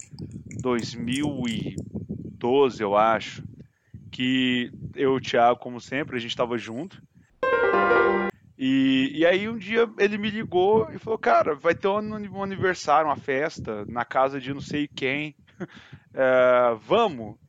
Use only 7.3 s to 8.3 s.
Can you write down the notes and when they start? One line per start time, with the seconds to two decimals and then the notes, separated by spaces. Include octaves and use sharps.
7.43 C5
7.53 A#4
7.63 G4
7.73 G3 F4
7.90 A#4
7.96 G4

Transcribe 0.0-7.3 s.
2012, eu acho que eu e o Thiago, como sempre, a gente estava junto.